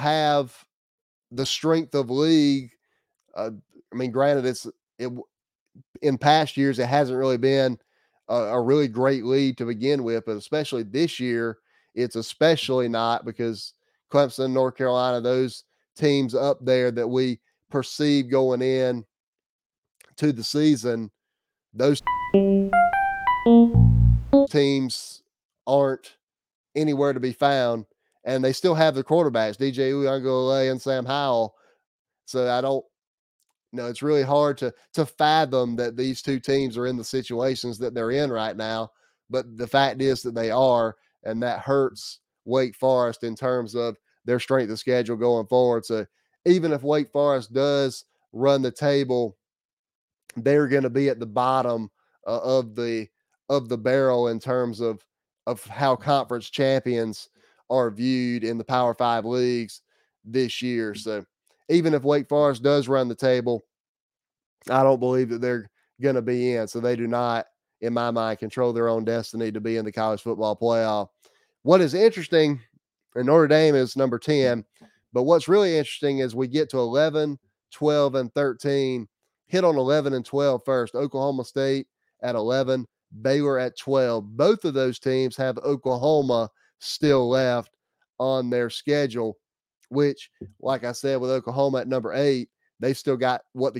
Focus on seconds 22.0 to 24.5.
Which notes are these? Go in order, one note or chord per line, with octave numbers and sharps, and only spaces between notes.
B5
G3
F5
G5
B5
A#3
A#1
C#4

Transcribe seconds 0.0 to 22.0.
have the strength of league. Uh, I mean, granted, it's it in past years it hasn't really been a, a really great lead to begin with, but especially this year, it's especially not because Clemson, North Carolina, those teams up there that we perceive going in to the season, those